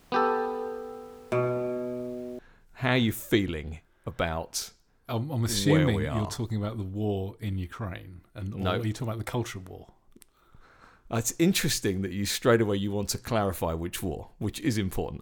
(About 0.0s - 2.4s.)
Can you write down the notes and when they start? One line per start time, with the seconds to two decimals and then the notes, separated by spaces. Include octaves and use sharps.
0.12 B3 G4 A4
1.32 B2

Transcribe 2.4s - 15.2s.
How are you feeling about? I'm, I'm assuming you're talking about the war in Ukraine, and or No. are you talking about the culture war? It's interesting that you straight away you want to clarify which war, which is important.